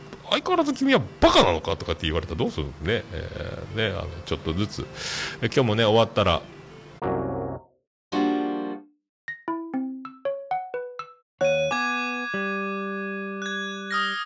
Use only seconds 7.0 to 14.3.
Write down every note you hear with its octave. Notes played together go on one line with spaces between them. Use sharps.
C2 F#2 F#3 A#3
F3 G3 A#3 D4 F4 F#4
A#6
E4
C4
E6
C#5
F#5
B4
E6
D#2 C#5 F#5 F#6 D#7
B3 G#5 D6 G#6
G3
F#6 G#6
D#6 F6 A#6